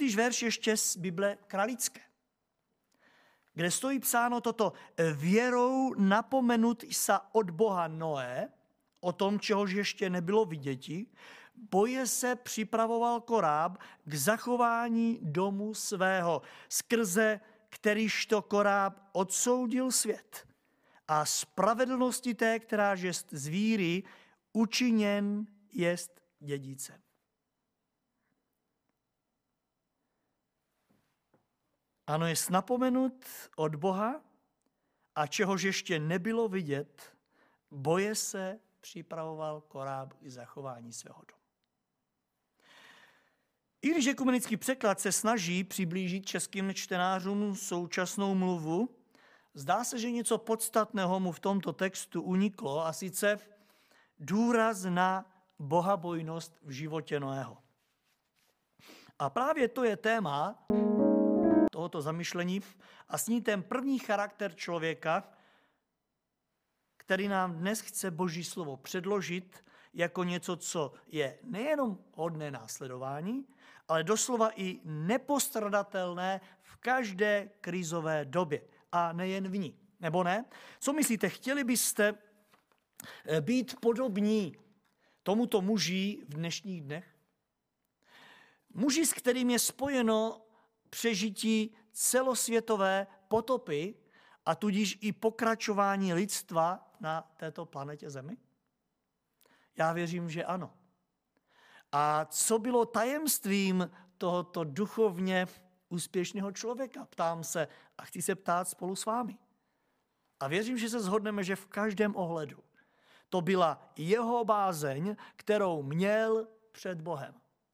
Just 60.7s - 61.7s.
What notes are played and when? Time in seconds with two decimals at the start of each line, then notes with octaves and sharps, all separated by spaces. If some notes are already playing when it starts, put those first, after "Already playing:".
Already playing: G#3 A#3
60.98 C#4 D#4
61.36 F4
61.43 E4
61.51 D#4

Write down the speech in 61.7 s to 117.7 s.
tohoto zamyšlení a s ní ten první charakter člověka, který nám dnes chce Boží slovo předložit jako něco, co je nejenom hodné následování, ale doslova i nepostradatelné v každé krizové době a nejen v ní. Nebo ne? Co myslíte, chtěli byste eh, být podobní tomuto muži v dnešních dnech? Muži, s kterým je spojeno přežití celosvětové potopy a tudíž i pokračování lidstva na této planetě Zemi? Já věřím, že ano. A co bylo tajemstvím tohoto duchovně úspěšného člověka? Ptám se a chci se ptát spolu s vámi. A věřím, že se shodneme, že v každém ohledu to byla jeho bázeň, kterou měl před Bohem.